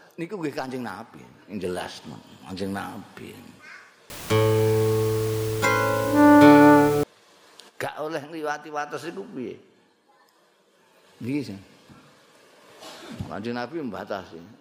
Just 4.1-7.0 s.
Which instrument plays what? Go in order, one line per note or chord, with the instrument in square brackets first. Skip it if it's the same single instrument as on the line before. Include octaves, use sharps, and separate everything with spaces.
[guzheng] A2
C#4 B4 C5
[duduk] D4
[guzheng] D3 F#4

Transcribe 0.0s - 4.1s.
niku nggih Kanjeng Nabi yang jelas Kanjeng Nabi.